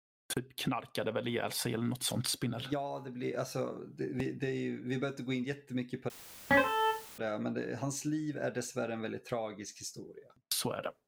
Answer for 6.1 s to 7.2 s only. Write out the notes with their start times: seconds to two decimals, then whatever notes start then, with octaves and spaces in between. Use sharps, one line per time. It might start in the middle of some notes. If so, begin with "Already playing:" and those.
6.51 C#4
6.57 C5
6.64 A4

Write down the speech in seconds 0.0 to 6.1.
typ knarkade väl ihjäl sig eller något sånt spinner. ja det blir, alltså, det, vi, det ju, vi behöver inte gå in jättemycket på